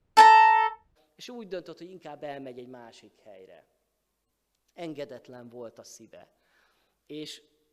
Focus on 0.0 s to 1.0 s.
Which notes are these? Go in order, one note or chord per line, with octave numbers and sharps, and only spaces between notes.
A4 A5 A#5